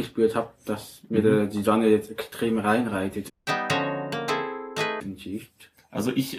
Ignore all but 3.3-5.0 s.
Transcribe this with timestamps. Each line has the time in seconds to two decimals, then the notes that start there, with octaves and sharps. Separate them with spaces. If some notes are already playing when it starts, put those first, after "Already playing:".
3.47 G3 B3 D#4 E5 G5
3.70 D3 F3 C#4 D#4 F#4 C#5
4.12 A#3
4.28 C4 E4 G#4 A4
4.76 A3 D#4 G#4 B4